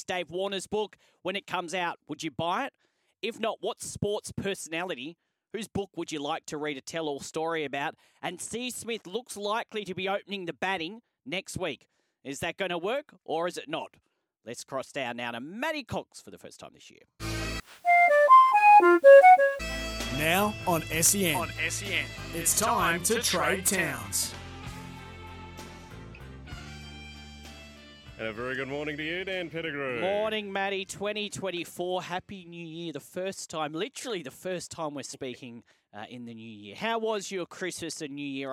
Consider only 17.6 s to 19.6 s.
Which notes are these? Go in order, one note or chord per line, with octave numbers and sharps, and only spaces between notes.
F5
D5
C6
G#5
F4
C#5
F#5
C#5